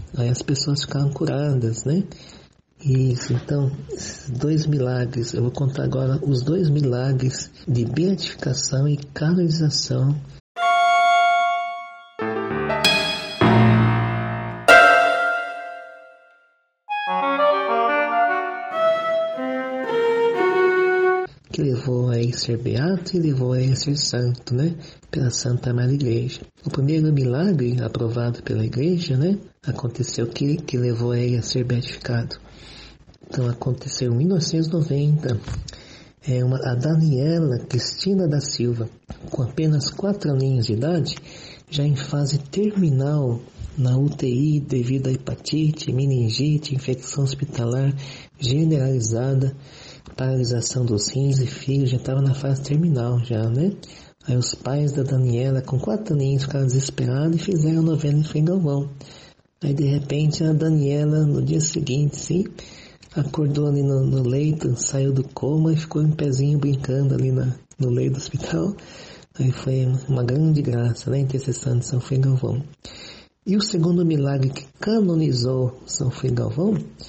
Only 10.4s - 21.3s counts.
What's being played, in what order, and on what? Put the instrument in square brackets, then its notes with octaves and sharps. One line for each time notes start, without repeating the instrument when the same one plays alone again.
[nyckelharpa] F5 C#6
[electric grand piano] A2 A4
G4
D2
D#5 E5 A5
[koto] G#5
[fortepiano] A#1 A2 A#5
[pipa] C5 E5 F5
[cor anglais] G#5
F#3
C#4
D5
G4
A#3
D4
F5
F#4
[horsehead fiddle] E5
C4
A#4
F#4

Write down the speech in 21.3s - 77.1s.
que levou a ele ser beato e levou a ele ser santo, né? Pela Santa Mãe Igreja. O primeiro milagre, aprovado pela Igreja, né? Aconteceu que, que levou a ele a ser beatificado. Então, aconteceu em 1990. É uma, a Daniela Cristina da Silva, com apenas quatro aninhos de idade, já em fase terminal na UTI devido a hepatite, meningite, infecção hospitalar generalizada, paralisação dos rins e fígado, já estava na fase terminal já, né? Aí os pais da Daniela, com quatro aninhos, ficaram desesperados e fizeram a novena em Frei Galvão. Aí de repente a Daniela, no dia seguinte, sim, acordou ali no, no leito, saiu do coma e ficou em pezinho brincando ali na, no leito do hospital. Aí foi uma grande graça, né? Intercessão de São Frei Galvão. E o segundo milagre que canonizou São Frei Galvão